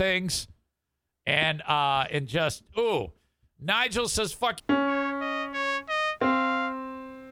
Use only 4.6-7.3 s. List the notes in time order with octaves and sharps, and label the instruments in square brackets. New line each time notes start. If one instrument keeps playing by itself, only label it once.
[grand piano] C#4
[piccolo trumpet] C#5
D#5
C#5
D#5
[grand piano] C4 [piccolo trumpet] F5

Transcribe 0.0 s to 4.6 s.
things and uh and just ooh. Nigel says fuck